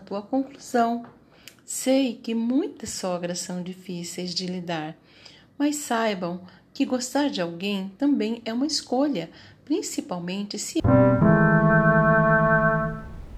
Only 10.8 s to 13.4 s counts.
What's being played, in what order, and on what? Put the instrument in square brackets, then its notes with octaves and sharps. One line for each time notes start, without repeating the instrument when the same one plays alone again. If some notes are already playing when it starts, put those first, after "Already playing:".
[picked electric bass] G2 B2 C4 [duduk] G3
[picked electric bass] D#3 E3 G#3 [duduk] A3